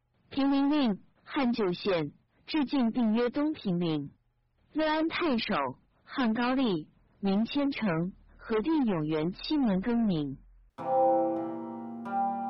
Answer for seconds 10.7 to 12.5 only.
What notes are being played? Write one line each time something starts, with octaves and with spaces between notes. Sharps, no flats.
C3 E3 A#3
A#2
G3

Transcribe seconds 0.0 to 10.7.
平陵令汉九县至晋并约东平陵。乐安太守汉高丽明千城何地永元七年更名。